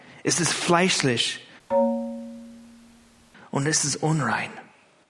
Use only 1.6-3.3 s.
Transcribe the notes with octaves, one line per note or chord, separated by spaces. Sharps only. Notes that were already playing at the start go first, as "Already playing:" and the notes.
A#3 C#5 A#5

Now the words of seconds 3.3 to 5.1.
und es ist unrein.